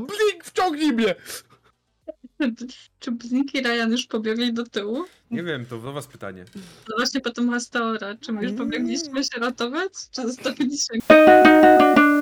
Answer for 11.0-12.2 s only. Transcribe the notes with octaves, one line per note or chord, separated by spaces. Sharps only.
D#4 D#5
F#4
D#4
F#4
D4
D4